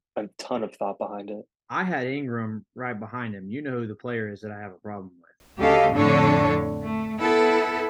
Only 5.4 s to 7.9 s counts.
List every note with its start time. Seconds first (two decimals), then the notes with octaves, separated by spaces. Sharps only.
5.58 D2 C#3 G4 A4 D#5 F5
5.93 F2 A2 D3 D4 A4 C#5
6.82 A3
7.19 B3 E4 A4